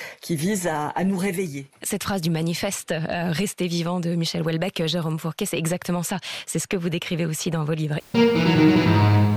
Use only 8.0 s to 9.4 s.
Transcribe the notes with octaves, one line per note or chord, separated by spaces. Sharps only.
A#3
E3
F#3
D#3
F#3
E3
G#2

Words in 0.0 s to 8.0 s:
qui vise à, à nous réveiller. Cette phrase du manifeste euh, Restez vivant de Michel Houellebecq, euh, Jérôme Fourquet, c'est exactement ça. C'est ce que vous décrivez aussi dans vos livres.